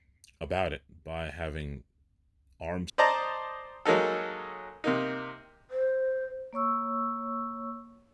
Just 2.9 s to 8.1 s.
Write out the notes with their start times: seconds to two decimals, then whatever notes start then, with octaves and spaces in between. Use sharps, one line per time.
2.98 C5 D5 D#5 A5 A#5
3.85 F#3 G#3 A#3 D#4 A4
4.84 C3 A#3 D#4
5.71 C5
6.53 A#3 C#5 C#6 E6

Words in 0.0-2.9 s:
about it by having armed